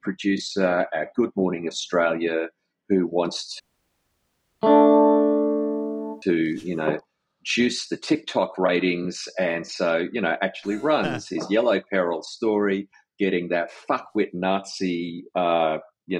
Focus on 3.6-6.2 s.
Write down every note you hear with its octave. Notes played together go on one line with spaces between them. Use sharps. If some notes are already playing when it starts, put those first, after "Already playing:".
A3 D4